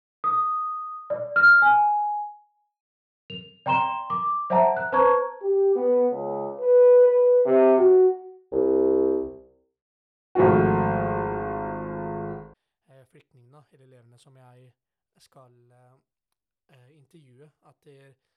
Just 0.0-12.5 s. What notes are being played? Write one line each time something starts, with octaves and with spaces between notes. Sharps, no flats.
D#6
D5
F6
G#5
F7
D5 G5 A#5 C6 E7 G7
D6
C5 D5 E5 F#5 A5 A#5
F#6
B4 C5 A5 A#5 C#6 G#6
G4
B3
C#2
B4
B4
C3
F#4
C2
G#1 F3 A3 F4 F#4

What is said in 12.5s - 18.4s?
eh, flyktningene, eller elevene som jeg skal eh, eh, intervjue. At de